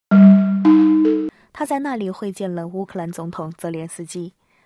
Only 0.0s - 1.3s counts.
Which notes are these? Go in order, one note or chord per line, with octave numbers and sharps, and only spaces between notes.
G3
D#4
A4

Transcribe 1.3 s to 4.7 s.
他在那里会见了乌克兰总统泽连斯基。